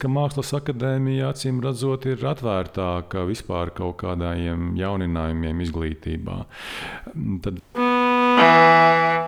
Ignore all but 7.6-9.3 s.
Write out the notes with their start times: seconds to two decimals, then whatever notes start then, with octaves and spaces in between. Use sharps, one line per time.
7.77 B3
8.37 E3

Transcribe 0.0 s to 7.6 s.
ka Mākslas akadēmija acīm redzot, ir atvērtāka vispār kaut kādiem jauninājumiem izglītībā. Tad